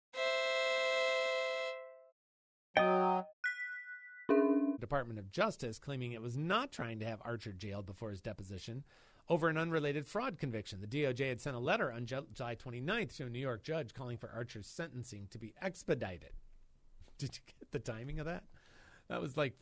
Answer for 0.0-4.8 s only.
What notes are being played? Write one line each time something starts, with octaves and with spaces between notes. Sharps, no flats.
C5 E5
F#3 D#5 G5 D#6
F#6 B6
C#4 D4 G#4 E5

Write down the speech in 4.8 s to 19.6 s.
Department of Justice, claiming it was not trying to have Archer jailed before his deposition, over an unrelated fraud conviction. The DOJ had sent a letter on July 29th to a New York judge calling for Archer's sentencing to be expedited. Did you get the timing of that? That was like